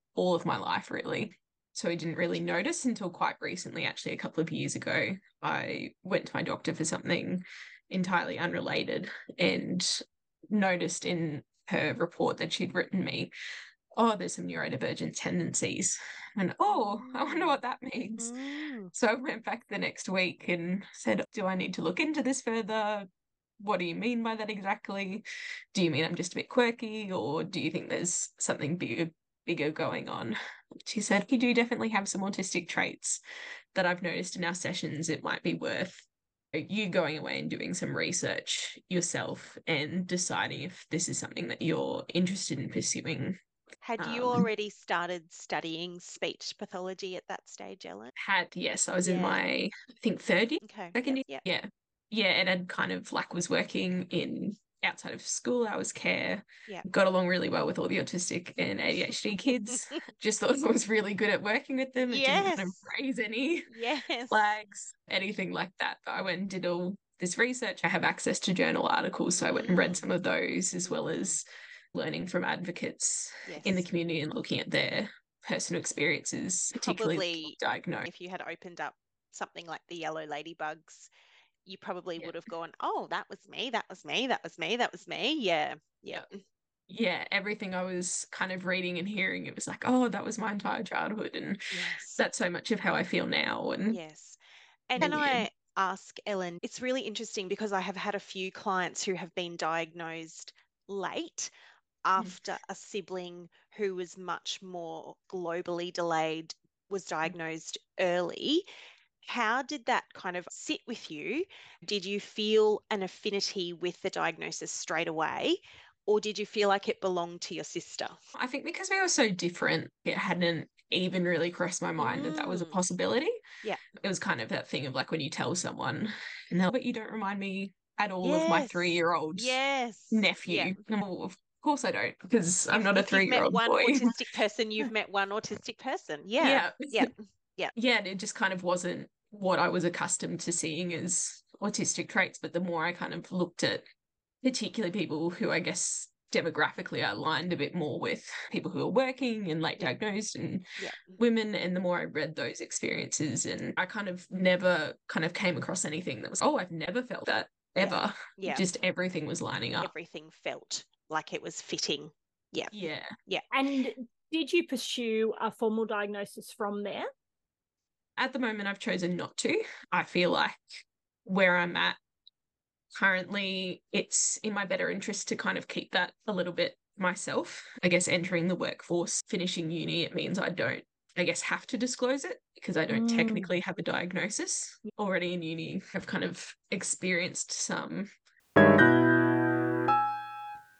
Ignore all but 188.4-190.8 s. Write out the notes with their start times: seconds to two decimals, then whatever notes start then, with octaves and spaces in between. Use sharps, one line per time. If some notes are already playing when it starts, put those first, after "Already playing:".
188.56 G2 D#3 G#3 C#5 E5 G#6
188.78 B2 E4 F#6 G6 A#6
189.88 G#5 E6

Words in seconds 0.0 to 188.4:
all of my life, really. So I didn't really notice until quite recently, actually, a couple of years ago. I went to my doctor for something entirely unrelated and noticed in her report that she'd written me, oh, there's some neurodivergent tendencies. And oh, I wonder what that means. Mm. So I went back the next week and said, Do I need to look into this further? What do you mean by that exactly? Do you mean I'm just a bit quirky, or do you think there's something bigger, bigger going on? She said, You do definitely have some autistic traits that I've noticed in our sessions. It might be worth you going away and doing some research yourself and deciding if this is something that you're interested in pursuing. Had you Um, already started studying speech pathology at that stage, Ellen? Had, yes, I was in my, I think, third year. Okay. second yep, year. yep. Yeah. Yeah. And I'd kind of like was working in outside of school hours care. Yeah. Got along really well with all the autistic and ADHD kids. Just thought I was really good at working with them. It didn't raise any Yes. flags, anything like that. But I went and did all this research. I have access to journal articles. So I went and read some of those as well as learning from advocates in the community and looking at their personal experiences, particularly Probably diagnosed. if you had opened up something like the yellow ladybugs, you probably Yeah. would have gone, oh, that was me, that was me, that was me, that was me. Yeah. Yeah. yeah, everything I was kind of reading and hearing, it was like, oh, that was my entire childhood. And Yes. that's so much of how I feel now. And Yes. And can weird. I ask, Ellen, it's really interesting because I have had a few clients who have been diagnosed late mm. after a sibling who was much more globally delayed was mm. diagnosed early. How did that kind of sit with you? Did you feel an affinity with the diagnosis straight away? Or did you feel like it belonged to your sister? I think because we were so different, it hadn't even really crossed my mind that that was a Mm. possibility. Yeah. It was kind of that thing of like when you tell someone, and they're like, but you don't remind me at all of my three year old Yes. nephew. Yeah. Of course I don't, because I'm not a three year old one boy. autistic person, you've met one autistic person. Yeah. yeah. Yeah. Yeah, and it just kind of wasn't what I was accustomed to seeing as autistic traits. But the more I kind of looked at particularly people who I guess demographically are aligned a bit more with people who are working and late Yeah. diagnosed and Yeah. women, and the more I read those experiences, and I kind of never kind of came across anything that was, oh, I've never felt that Yeah. ever. Yeah. Just everything was lining up. Everything felt like it was fitting. Yeah yeah. Yeah. And did you pursue a formal diagnosis from there? At the moment, I've chosen not to. I feel like where I'm at currently, it's in my better interest to kind of keep that a little bit myself. I guess entering the workforce, finishing uni, it means I don't, I guess, have to disclose it because I don't Mm. technically have a diagnosis. Already in uni, I've kind of experienced some